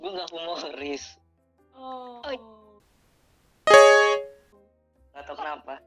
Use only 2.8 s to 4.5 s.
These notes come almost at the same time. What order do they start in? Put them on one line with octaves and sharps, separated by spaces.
D#5 G#4 C#5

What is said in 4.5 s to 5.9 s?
Gak tau kenapa.